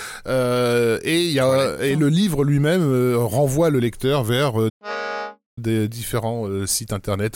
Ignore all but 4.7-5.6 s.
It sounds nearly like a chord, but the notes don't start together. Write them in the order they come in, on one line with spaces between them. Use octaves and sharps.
G#3 A#3 C#4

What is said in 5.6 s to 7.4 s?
des différents euh, sites internet.